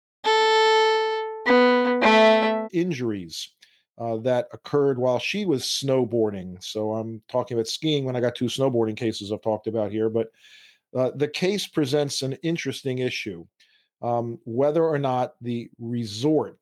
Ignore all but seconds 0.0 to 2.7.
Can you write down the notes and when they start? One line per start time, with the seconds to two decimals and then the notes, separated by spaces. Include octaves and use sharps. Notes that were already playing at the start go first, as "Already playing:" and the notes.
0.25 A4
1.47 B3
2.01 A3 E5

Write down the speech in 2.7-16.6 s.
injuries uh, that occurred while she was snowboarding. So I'm talking about skiing when I got two snowboarding cases I've talked about here. But uh, the case presents an interesting issue. Um, whether or not the resort